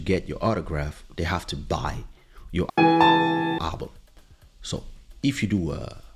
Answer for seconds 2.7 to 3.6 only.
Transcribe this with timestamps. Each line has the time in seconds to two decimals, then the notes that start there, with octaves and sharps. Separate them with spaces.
2.77 E3 G#5
3.01 A5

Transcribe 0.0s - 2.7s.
get your autograph, they have to buy your